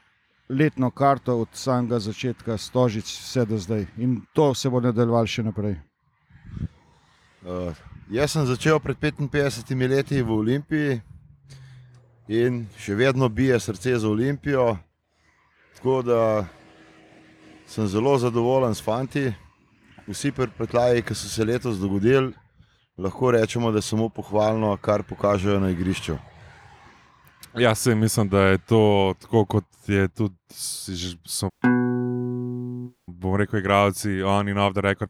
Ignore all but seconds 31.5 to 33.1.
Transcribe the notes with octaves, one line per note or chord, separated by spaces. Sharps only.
B2